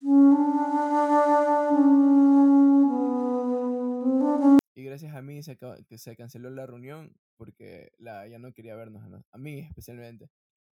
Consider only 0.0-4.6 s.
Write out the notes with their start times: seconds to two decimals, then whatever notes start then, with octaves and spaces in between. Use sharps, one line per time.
0.03 C#4
0.32 D4
1.73 C#4
2.87 B3
4.02 C4
4.21 D4
4.39 C#4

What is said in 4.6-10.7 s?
Y gracias a mí se, acaba- que se canceló la reunión porque la, ya no quería vernos a, a mí especialmente.